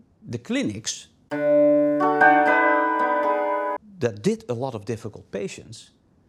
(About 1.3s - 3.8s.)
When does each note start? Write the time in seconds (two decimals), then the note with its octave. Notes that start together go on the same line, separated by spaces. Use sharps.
1.31 D3
2.00 F#4 A4
2.21 D4 D#4 F#5 G5
2.46 D4 D#4 B4
2.99 B3
3.23 G#4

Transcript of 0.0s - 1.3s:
the clinics